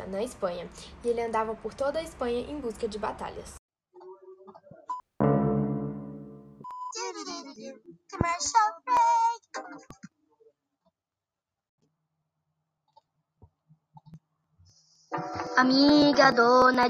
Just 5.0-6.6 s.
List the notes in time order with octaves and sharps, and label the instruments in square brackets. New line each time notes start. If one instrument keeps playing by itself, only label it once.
[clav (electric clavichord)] C#2 D3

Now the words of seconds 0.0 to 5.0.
na Espanha, e ele andava por toda a Espanha em busca de batalhas.